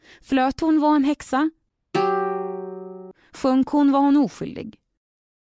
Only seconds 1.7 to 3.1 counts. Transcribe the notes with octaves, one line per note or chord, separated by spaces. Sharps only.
F#3 G4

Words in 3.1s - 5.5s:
sjönk hon var hon oskyldig.